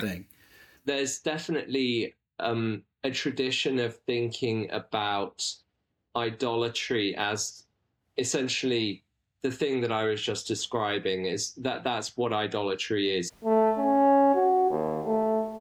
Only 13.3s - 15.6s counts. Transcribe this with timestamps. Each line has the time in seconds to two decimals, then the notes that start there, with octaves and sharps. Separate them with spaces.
13.44 A3
13.78 C#4
14.34 F#4
14.70 D#2
15.06 A3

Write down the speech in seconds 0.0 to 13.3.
thing. There's definitely um, a tradition of thinking about idolatry as essentially the thing that I was just describing is that that's what idolatry is.